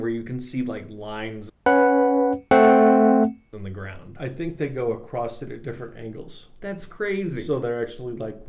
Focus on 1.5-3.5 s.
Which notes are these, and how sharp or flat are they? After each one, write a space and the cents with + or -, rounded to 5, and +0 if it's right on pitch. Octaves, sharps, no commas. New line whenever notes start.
C#4 +0 B4 +0 F#5 +0
A3 +0 C4 +0 F#5 +0